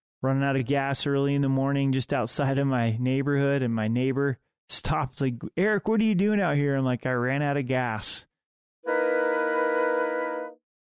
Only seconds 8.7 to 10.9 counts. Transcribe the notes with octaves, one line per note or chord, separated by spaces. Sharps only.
A#3 D#4 E4 A#4 B4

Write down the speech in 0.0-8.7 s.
running out of gas early in the morning just outside of my neighborhood and my neighbor stopped like eric what are you doing out here? I'm like i ran out of gas.